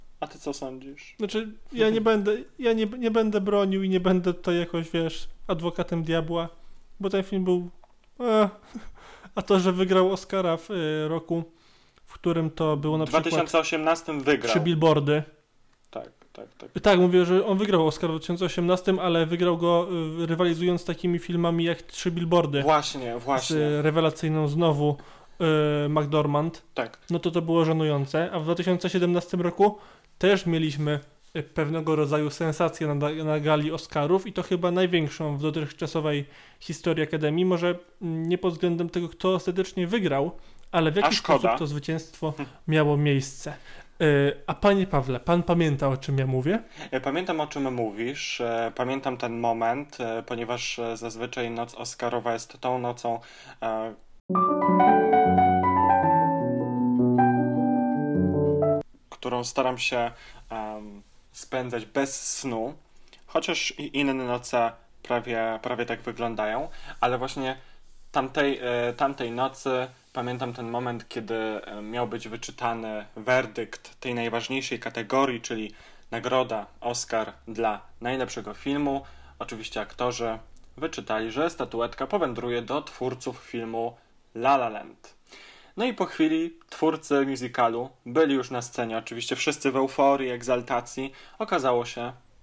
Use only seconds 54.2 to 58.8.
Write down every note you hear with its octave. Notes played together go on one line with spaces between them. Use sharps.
F#3
D6
D4
B5
F#3
F#5
A3 G5
C#4
F#5
F#2
F#5
F#2
C#4 B5
A5
C#4
G5
E3 A5
C#4
B2
B3
B2
B2
B2 G5
D4
B3
D4
D3
F#2
D3
D3
E5